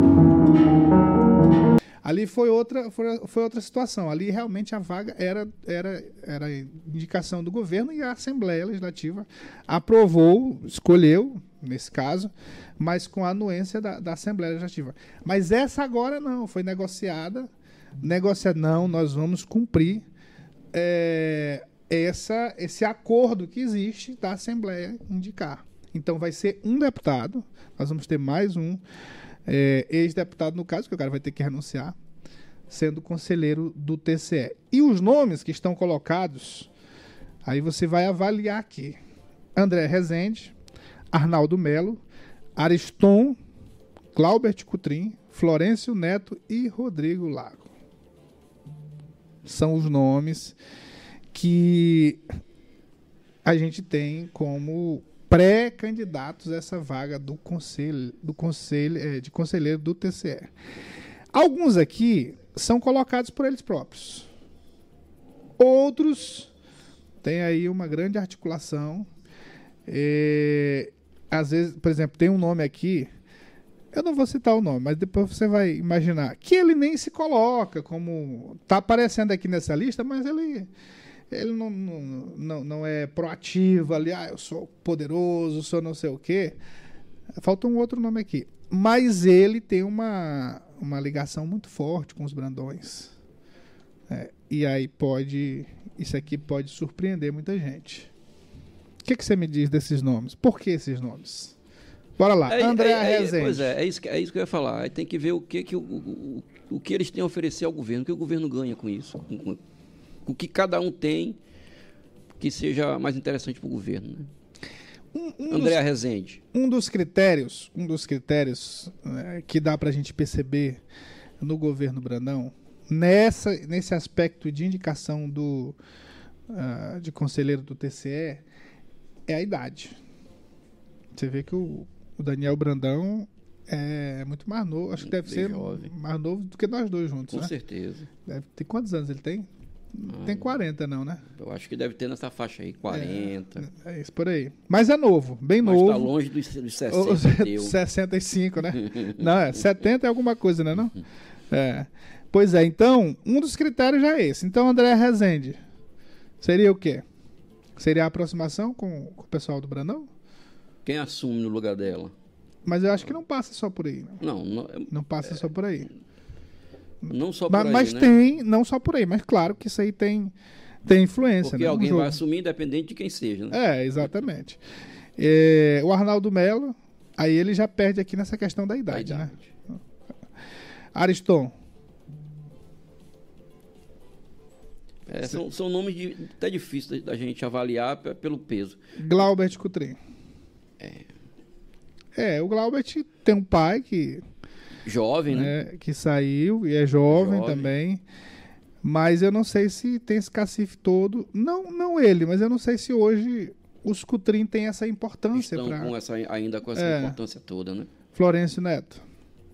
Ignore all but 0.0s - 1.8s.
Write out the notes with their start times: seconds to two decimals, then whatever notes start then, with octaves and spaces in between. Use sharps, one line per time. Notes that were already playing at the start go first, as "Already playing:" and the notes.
Already playing: F#2 E3 B3
0.17 E3
0.42 D#4
0.66 D#3
0.91 F#3
1.15 A#3
1.39 E3
1.63 A#3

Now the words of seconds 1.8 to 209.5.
Ali foi outra, foi, foi outra situação. Ali realmente a vaga era, era, era indicação do governo e a Assembleia Legislativa aprovou, escolheu, nesse caso, mas com a anuência da, da Assembleia Legislativa. Mas essa agora não, foi negociada. Negociada, não, nós vamos cumprir é, essa, esse acordo que existe da Assembleia indicar. Então vai ser um deputado, nós vamos ter mais um é, ex-deputado, no caso, que o cara vai ter que renunciar, sendo conselheiro do TCE. E os nomes que estão colocados, aí você vai avaliar aqui: André Rezende, Arnaldo Melo, Ariston, Claubert Cutrim, Florencio Neto e Rodrigo Lago. São os nomes que a gente tem como pré-candidatos a essa vaga do conselho, do conselho eh, de conselheiro do TCE. Alguns aqui são colocados por eles próprios. Outros tem aí uma grande articulação. É, às vezes, por exemplo, tem um nome aqui, eu não vou citar o nome, mas depois você vai imaginar que ele nem se coloca como tá aparecendo aqui nessa lista, mas ele ele não, não, não, não é proativo ali, ah, eu sou poderoso, sou não sei o quê. Falta um outro nome aqui. Mas ele tem uma, uma ligação muito forte com os Brandões. É, e aí pode. Isso aqui pode surpreender muita gente. O que, que você me diz desses nomes? Por que esses nomes? Bora lá, É, André é, é, Rezende. Pois é, é isso, que, é isso que eu ia falar. Aí tem que ver o que, que o, o, o que eles têm a oferecer ao governo, o que o governo ganha com isso. O que cada um tem que seja mais interessante para o governo. Né? Um, um André dos, Rezende. um dos critérios, um dos critérios né, que dá pra gente perceber no governo Brandão, nessa, nesse aspecto de indicação do ah, de conselheiro do TCE, é a idade. Você vê que o, o Daniel Brandão é muito mais novo, acho que deve Bem ser jovem. mais novo do que nós dois juntos, Com né? certeza. Deve ter quantos anos ele tem? Não tem 40 não, né? Eu acho que deve ter nessa faixa aí, 40. É isso por aí. Mas é novo, bem mas novo. está longe dos, dos 60 Os teu. 65, né? Não, é 70 é alguma coisa, né? Não? É. Pois é, então, um dos critérios já é esse. Então, André Rezende, seria o quê? Seria a aproximação com, com o pessoal do Brandão? Quem assume no lugar dela? Mas eu acho que não passa só por aí. Não, Não, não, não passa só por aí. não só por mas aí, mas né? tem, não só por aí, mas claro que isso aí tem, tem influência. Porque né, alguém vai assumir independente de quem seja, né? É, exatamente. É, o Arnaldo Melo, aí ele já perde aqui nessa questão da Da idade, né? idade. Ariston, É, são, são nomes de, até difíceis da, da gente avaliar pe- pelo peso. Glaubert Coutrin. É. o Glaubert tem um pai que, Jovem, né? né, que saiu e é jovem, Jovem. também. Mas eu não sei se tem esse cacife todo. Não, não ele, mas eu não sei se hoje os Coutrin têm essa importância Estão para com essa, ainda com essa É. importância toda, né? Florencio Neto.